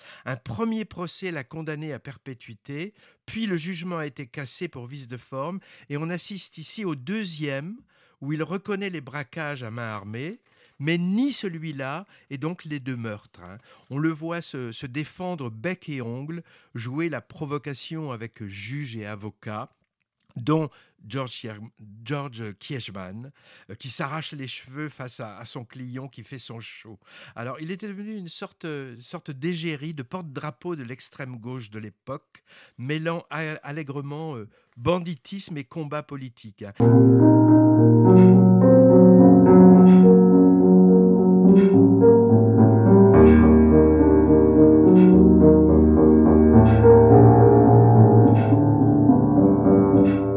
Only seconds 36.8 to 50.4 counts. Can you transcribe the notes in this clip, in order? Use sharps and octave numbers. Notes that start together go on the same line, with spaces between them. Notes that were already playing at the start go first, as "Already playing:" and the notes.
Already playing: C2 A#2
C2
D#4
D#4
A#2
F#3
F#3
C4
F#3
F#1
F#3
F#3
A#3
F#2
F#3
A#3
F#3
G3
A1
A#3
A2
A2
G3
D#2
D#2
D#3
D4
D#3
D#3
F#3
D#2
D#3
D#2
D#2
D#2
A2
A#3
A#1
A#3
A#1
A2
G1
D3
D3
G1
G2
G2
G2